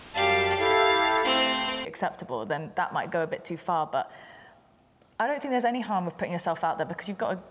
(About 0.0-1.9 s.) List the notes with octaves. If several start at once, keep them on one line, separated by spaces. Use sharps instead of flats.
F#2 G3 G4 F5 A5
E4 G4 A4 F5
A3 C4